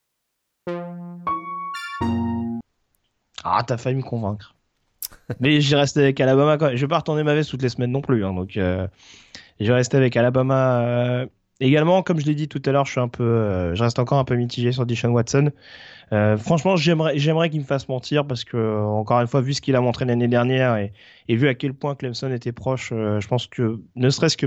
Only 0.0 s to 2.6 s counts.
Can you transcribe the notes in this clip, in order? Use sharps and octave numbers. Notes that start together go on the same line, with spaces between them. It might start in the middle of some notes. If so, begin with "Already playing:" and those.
F3
C#6
F6 A6 D7
F#2 A#2 A#5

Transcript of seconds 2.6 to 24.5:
Ah, t'as failli me convaincre. Mais j'ai resté avec Alabama quand. Je vais pas retourner ma veste toutes les semaines non plus. Hein, donc, euh, je vais rester avec Alabama Également, comme je l'ai dit tout à l'heure, je suis un peu, euh, je reste encore un peu mitigé sur Dishon Watson. Euh, franchement, j'aimerais, j'aimerais qu'il me fasse mentir parce que, encore une fois, vu ce qu'il a montré l'année dernière et, et, vu à quel point Clemson était proche, euh, je pense que, ne serait-ce que